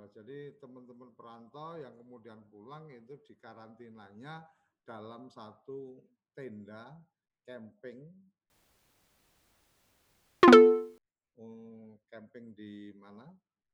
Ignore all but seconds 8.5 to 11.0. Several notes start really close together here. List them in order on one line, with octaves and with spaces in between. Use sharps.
F4 B3 A4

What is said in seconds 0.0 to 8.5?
Jadi teman-teman perantau yang kemudian pulang itu dikarantinanya dalam satu tenda camping,